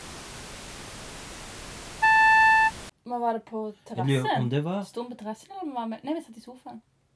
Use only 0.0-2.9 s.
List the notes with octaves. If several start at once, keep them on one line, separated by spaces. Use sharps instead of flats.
A5